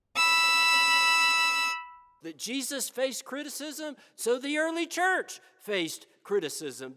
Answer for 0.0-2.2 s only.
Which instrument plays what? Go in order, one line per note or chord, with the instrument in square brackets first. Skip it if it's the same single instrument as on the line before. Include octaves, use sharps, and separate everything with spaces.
[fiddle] B5 E6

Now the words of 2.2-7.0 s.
That Jesus faced criticism, so the early church faced criticism.